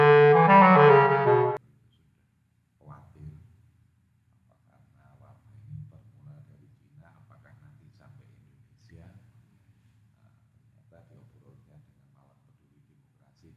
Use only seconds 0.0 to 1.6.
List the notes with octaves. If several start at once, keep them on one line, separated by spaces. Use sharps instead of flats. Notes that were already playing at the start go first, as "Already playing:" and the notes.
Already playing: D3
E3
G3
F#3
D3
C#3
C#3
B2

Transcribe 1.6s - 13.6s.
itu sudah khawatir apa karena wabah ini bermula dari Cina, apakah nanti sampai Indonesia? Nah, ternyata diobrolkan dengan malam peduli demokrasi